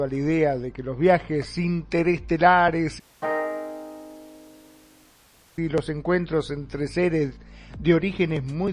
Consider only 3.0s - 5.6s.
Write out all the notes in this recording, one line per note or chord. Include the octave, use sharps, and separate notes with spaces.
C4 D#4 G#4 A#4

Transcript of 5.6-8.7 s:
y los encuentros entre seres de orígenes muy